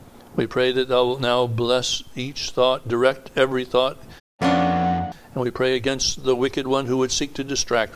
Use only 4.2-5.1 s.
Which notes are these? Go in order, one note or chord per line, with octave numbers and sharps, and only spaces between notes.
F2 A#3 B3 C#4 D4 F#5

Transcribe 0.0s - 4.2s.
We pray that thou wilt now bless each thought, direct every thought,